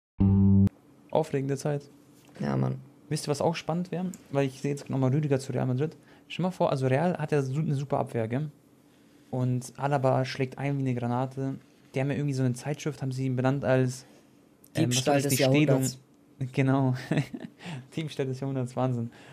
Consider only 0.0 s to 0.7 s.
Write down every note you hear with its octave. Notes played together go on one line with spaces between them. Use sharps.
G2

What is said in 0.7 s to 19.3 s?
Aufregende Zeit. Ja, Mann. Wisst ihr, was auch spannend wäre? Weil ich sehe jetzt nochmal Rüdiger zu Real Madrid. Stell mal vor, also Real hat ja so eine super Abwehr, gell? Und Alaba schlägt ein wie eine Granate. Die haben ja irgendwie so eine Zeitschrift, haben sie ihn benannt als ähm, Diebstahl des die Jahrhunderts. Genau. Teamstelle des Jahrhunderts, Wahnsinn.